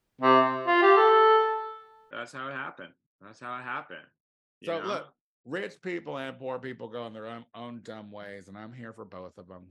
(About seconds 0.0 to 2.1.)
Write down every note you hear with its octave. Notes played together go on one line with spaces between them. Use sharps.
C3
F4
G4
A4